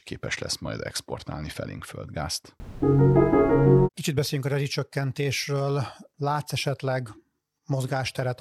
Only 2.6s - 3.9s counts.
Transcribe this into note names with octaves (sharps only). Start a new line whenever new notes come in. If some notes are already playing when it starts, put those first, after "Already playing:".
C#3 G#4
F#3 A#4
E4 G#4
C#4 G#4
C#3 A#4
F#3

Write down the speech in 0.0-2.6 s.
képes lesz majd exportálni felénk földgázt.